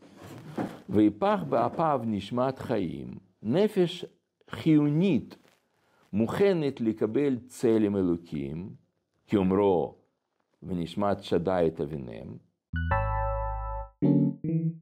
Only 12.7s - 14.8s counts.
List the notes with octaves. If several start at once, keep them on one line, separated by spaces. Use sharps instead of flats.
E2 F#6
G#1 C#5 G5 A5 B5 E6
D3 F#3 A#3 C#4 A4
D#3 E3